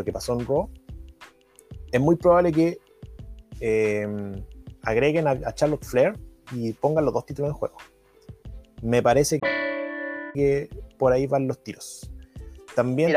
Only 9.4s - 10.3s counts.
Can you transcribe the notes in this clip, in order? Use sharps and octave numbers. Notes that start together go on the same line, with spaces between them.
D4 E4 C#5